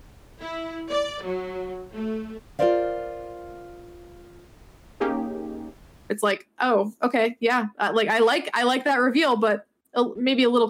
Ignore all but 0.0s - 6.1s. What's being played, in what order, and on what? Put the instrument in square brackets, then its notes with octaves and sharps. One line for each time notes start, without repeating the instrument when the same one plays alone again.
[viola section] E4
D5
F#3
A3
[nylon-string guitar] F4 G#4 A#4 C5 D5 F5
[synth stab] A#3 C#4 D#4 G4 G#4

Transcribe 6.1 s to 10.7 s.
it's like, oh, okay, yeah, uh, like I like I like that reveal, but uh, maybe a little